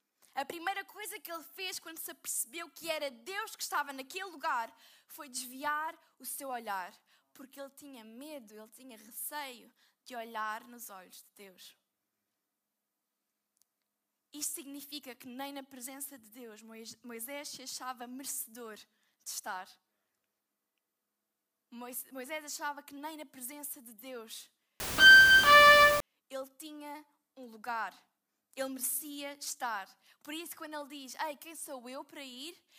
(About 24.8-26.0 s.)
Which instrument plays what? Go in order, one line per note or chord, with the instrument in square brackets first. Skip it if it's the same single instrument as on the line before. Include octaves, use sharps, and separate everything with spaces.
[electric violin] G6
D5